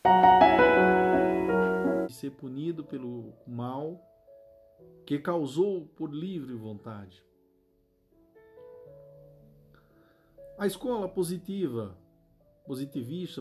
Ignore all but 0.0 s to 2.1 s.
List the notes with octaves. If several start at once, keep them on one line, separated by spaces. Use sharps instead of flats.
F#3 F#5 A#5
F#5 A#5
C#4 E4 E5 G#5
B4
F#3
C#4 E4
F#3 A#4
C#4 E4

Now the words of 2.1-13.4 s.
ser punido pelo mal que causou por livre vontade. A escola positiva, positivista,